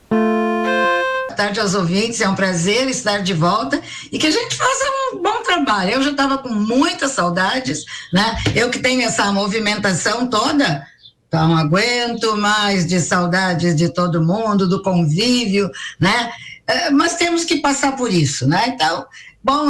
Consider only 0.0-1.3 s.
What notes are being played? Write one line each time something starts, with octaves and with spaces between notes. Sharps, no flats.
A3 F4
C5